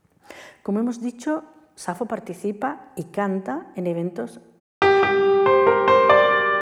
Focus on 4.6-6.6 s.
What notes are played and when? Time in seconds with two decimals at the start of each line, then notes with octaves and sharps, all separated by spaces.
4.82 G4
5.03 G4
5.46 C5
5.67 A#4
5.88 C5
6.10 D5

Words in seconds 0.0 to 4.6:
Como hemos dicho, Safo participa y canta en eventos